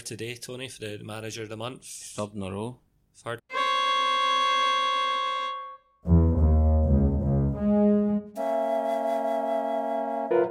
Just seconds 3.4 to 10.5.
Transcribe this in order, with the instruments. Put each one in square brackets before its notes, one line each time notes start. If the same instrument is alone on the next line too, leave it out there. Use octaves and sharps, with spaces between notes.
[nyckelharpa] C5 C#5
[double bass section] E2
D#2
C#2
C#2
G#3
[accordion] A#3 C#4 [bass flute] E5
[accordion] F#3 [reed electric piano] F4 A#4 B4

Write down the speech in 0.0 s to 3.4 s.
today, Tony, for the Manager of the Month. Third in a row. Third